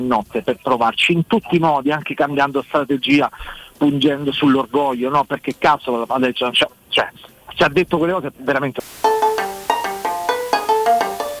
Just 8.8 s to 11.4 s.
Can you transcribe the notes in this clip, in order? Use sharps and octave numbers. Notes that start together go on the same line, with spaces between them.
A4
A4
G3
A#5
G3
F3
B4
G#4
A4
A#3
G3
D5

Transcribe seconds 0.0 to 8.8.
notte per provarci in tutti i modi, anche cambiando strategia, pungendo sull'orgoglio, no? perché cazzo adesso, cioè, cioè, ci ha detto quelle cose veramente